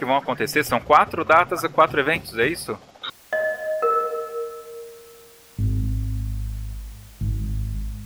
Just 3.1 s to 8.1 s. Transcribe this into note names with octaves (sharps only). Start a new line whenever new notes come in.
D#5
A#4
G#1
G#1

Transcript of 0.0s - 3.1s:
que vão acontecer. São quatro datas e quatro eventos, é isso?